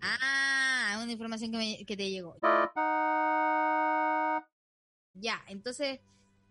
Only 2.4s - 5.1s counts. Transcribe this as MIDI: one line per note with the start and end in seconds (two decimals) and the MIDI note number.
2.43 2.64 57
2.43 2.64 64
2.43 2.64 65
2.43 2.64 74
2.43 2.64 75
2.76 4.38 63
2.76 4.38 78